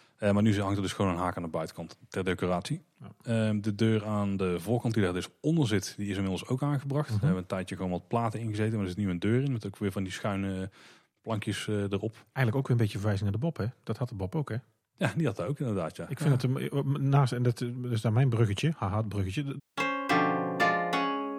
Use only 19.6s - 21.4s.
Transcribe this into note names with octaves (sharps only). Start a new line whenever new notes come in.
C#4 C5
B2 D3 F3 C#4 G4 C5
F3 G#3 F4 D5
C#4 G#4 F#5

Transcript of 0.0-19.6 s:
Eh, maar nu hangt er dus gewoon een haak aan de buitenkant ter decoratie. Ja. Ehm, de deur aan de voorkant die daar dus onder zit, die is inmiddels ook aangebracht. Mhm. Daar hebben we een tijdje gewoon wat platen ingezeten, maar er zit nu een deur in met ook weer van die schuine plankjes eh, erop. Eigenlijk ook weer een beetje verwijzing naar de Bob, hè? Dat had de Bob ook, hè? Ja, die had dat ook inderdaad. Ja. Ik vind het een, naast, en dat is daar mijn bruggetje, haha, het bruggetje, de,